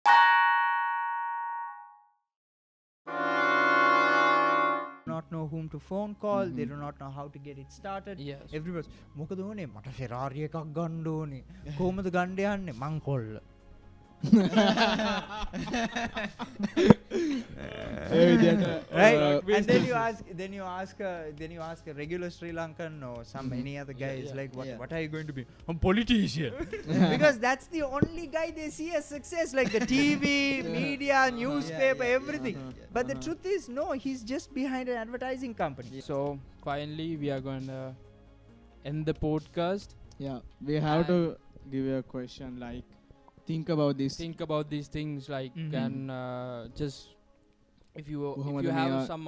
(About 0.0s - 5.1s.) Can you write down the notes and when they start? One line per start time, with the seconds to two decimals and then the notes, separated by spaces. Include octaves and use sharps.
0.06 G#5 A#5 C#6 F#6 A#6
3.08 E3 C#4 D4 F4 F#4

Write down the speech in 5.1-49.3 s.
not know whom to phone call they Mhm. do not know how to get it started Yes. everybody's මොකද ඕනේ මට ෆෙරාරිය එකක් ගණ්ඩ ඕනේ කොහමද ගණ්ඩ යන්නේ මං කොල්ල right uh, and then you ask then you ask a, then you ask a regular sri lankan or some Mhm. any other guy Yeah, is yeah, like what, yeah. what are you going to be i'm politician because that's the only guy they see as success like the tv media newspaper yeah, everything yeah, yeah. but the Uh-huh. truth is no he's just behind an advertising company So finally, we are going to end the podcast. Yeah. We have to give you a question like think about this. Think about these things, like, Mhm. and uh, just if you if කොහොමද you have මේවා- some